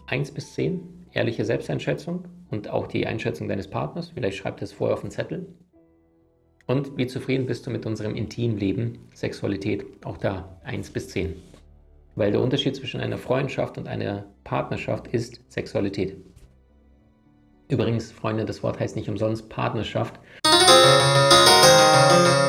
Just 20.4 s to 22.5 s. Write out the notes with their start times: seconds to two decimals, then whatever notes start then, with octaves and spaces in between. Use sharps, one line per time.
20.45 D#4
20.52 F4
20.60 F#4
20.68 C4 F4 G#4
20.83 C#3
21.00 C#3
21.15 C#3
21.31 G#3 F4 G#4
21.46 G#3 F#4 A#4
21.62 D#3 G#4 C5
21.79 D#3
21.94 C#3
22.10 F3
22.25 C#3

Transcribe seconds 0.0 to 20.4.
1 bis 10, ehrliche Selbsteinschätzung und auch die Einschätzung deines Partners. Vielleicht schreibt es vorher auf den Zettel. Und wie zufrieden bist du mit unserem Intimleben, Sexualität, auch da 1 bis 10. Weil der Unterschied zwischen einer Freundschaft und einer Partnerschaft ist Sexualität. Übrigens, Freunde, das Wort heißt nicht umsonst Partnerschaft